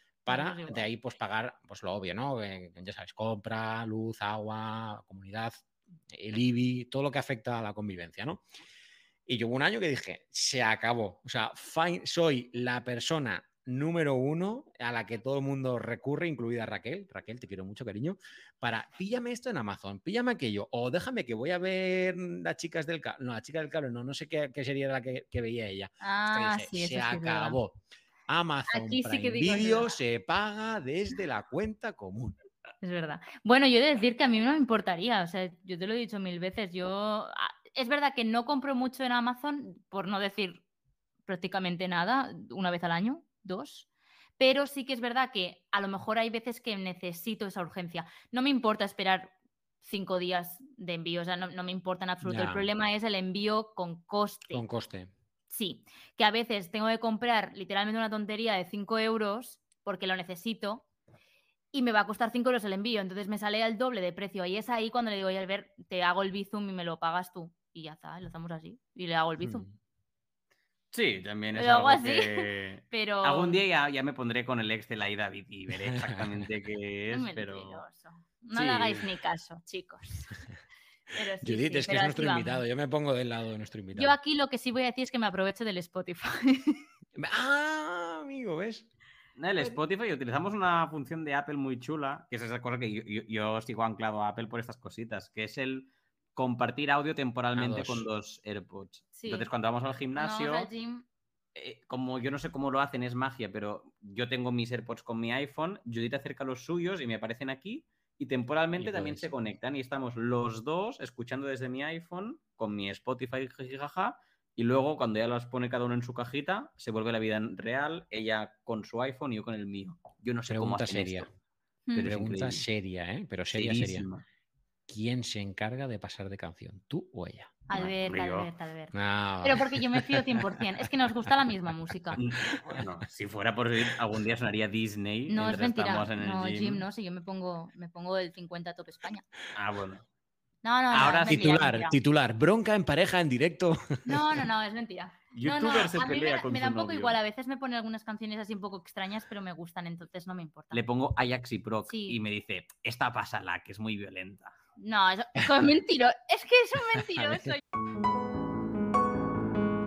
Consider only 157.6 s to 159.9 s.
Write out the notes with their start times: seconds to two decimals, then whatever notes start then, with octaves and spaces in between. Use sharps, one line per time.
157.73 A2 C#6
157.94 G#3
158.04 B5
158.14 B3
158.34 A1
158.54 A2
158.74 G#3
158.94 B3 C#6
159.14 A1
159.35 A2
159.55 G#3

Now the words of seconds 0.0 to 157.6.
para de ahí pues pagar pues lo obvio, ¿no? Eh, ya sabes, compra, luz, agua, comunidad, el IBI, todo lo que afecta a la convivencia, ¿no? Y yo hubo un año que dije, se acabó. O sea, soy la persona número uno a la que todo el mundo recurre, incluida Raquel. Raquel, te quiero mucho, cariño. Para píllame esto en Amazon, píllame aquello, o déjame que voy a ver las chicas del cable. No, las chicas del cable, no, no sé qué, sería la que, veía ella. Ah, sí, se acabó. Amazon Prime se paga desde la cuenta común. Es verdad. Bueno, yo he de decir que a mí no me importaría, o sea, yo te lo he dicho mil veces, yo... Es verdad que no compro mucho en Amazon, por no decir prácticamente nada, una vez al año, dos. Pero sí que es verdad que a lo mejor hay veces que necesito esa urgencia. No me importa esperar cinco días de envío, o sea, no, me importa en absoluto. El problema es el envío con coste. Con coste. Sí, que a veces tengo que comprar literalmente una tontería de cinco euros porque lo necesito y me va a costar cinco euros el envío, entonces me sale al doble de precio. Y es ahí cuando le digo, oye, ver, te hago el bizum y me lo pagas tú. Y ya está, lo hacemos así. Y le hago el bizum. Mm. Sí, también es algo, que... pero... Algún día ya, me pondré con el ex de la David y veré exactamente qué es, pero... No le hagáis ni caso, chicos. Judith, es que es nuestro invitado. Yo me pongo del lado de nuestro invitado. Yo aquí lo que sí voy a decir es que me aprovecho del Spotify. ah, amigo, ¿ves? El Spotify utilizamos una función de Apple muy chula, que es esa cosa que yo, yo sigo anclado a Apple por estas cositas, que es el compartir audio temporalmente con los AirPods. Entonces, cuando vamos al gimnasio, eh, como yo no sé cómo lo hacen, es magia, pero yo tengo mis AirPods con mi iPhone, Judith acerca los suyos y me aparecen aquí y temporalmente también se conectan y estamos los dos escuchando desde mi iPhone con mi Spotify jaja y luego cuando ya las pone cada uno en su cajita se vuelve la vida real, ella con su iPhone y yo con el mío. Yo no sé cómo hacer seria. Pregunta seria, ¿eh? Pero seria, seria. ¿Quién se encarga de pasar de canción? ¿Tú o ella? Albert, Albert, Albert. Ah, Pero porque yo me fío 100%. Es que nos gusta la misma música. Bueno, si fuera por algún día sonaría Disney. No, es mentira. no, Jim. no, si yo me pongo, me pongo el 50 top España. Ah, bueno. No, no, Ahora titular, titular, bronca en pareja en directo. No, no, no, es mentira. no, no, a mí me, da un poco igual. A veces me pone algunas canciones así un poco extrañas, pero me gustan, entonces no me importa. Le pongo Ajax y Proc y me dice, esta pásala, que es muy violenta. No, eso, es mentiroso. Es que eso es mentiroso.